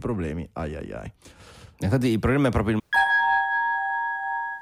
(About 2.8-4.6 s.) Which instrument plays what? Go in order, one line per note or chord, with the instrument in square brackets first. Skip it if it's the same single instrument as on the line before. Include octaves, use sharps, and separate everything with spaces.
[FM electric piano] G5 A#5 G#6